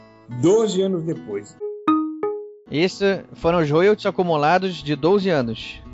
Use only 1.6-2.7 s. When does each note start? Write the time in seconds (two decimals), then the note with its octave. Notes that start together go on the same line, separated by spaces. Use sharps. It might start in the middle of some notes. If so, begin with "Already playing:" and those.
Already playing: G#4
1.88 D#4 D#6
2.23 G#4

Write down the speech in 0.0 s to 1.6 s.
12 anos depois.